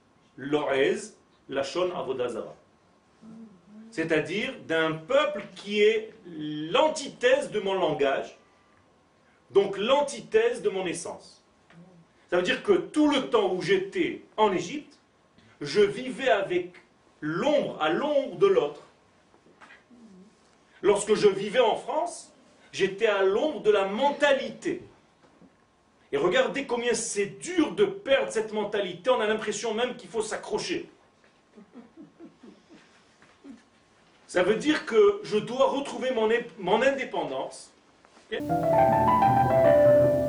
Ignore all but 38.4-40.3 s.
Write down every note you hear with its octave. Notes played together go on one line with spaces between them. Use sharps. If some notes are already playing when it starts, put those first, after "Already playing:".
Already playing: D4
E3 F5
E5
E3 A5
G5
A3 A5
F3 B5
G5
C3
G5
C4 E5
D4 D5
C3
D4